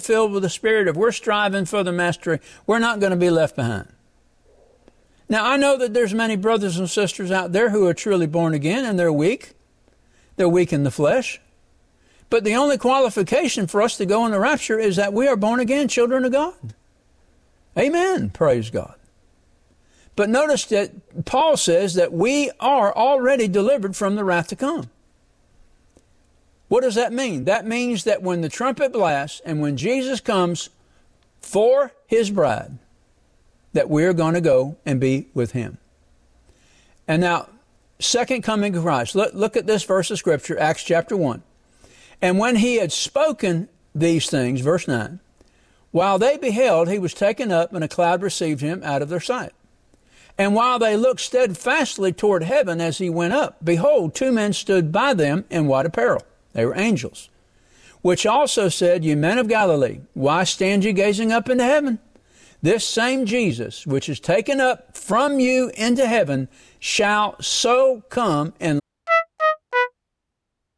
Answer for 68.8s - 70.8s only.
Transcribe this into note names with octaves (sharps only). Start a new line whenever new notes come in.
E5
D#5
B4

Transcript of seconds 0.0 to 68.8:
filled with the Spirit, if we're striving for the mastery, we're not going to be left behind. Now, I know that there's many brothers and sisters out there who are truly born again and they're weak. They're weak in the flesh. But the only qualification for us to go in the rapture is that we are born again children of God. Amen. Praise God. But notice that Paul says that we are already delivered from the wrath to come. What does that mean? That means that when the trumpet blasts and when Jesus comes for his bride, that we're going to go and be with him. And now, second coming of Christ. Look, look at this verse of scripture, Acts chapter 1. And when he had spoken these things, verse 9, while they beheld, he was taken up, and a cloud received him out of their sight. And while they looked steadfastly toward heaven as he went up, behold, two men stood by them in white apparel. They were angels. Which also said, You men of Galilee, why stand you gazing up into heaven? This same Jesus, which is taken up from you into heaven, shall so come in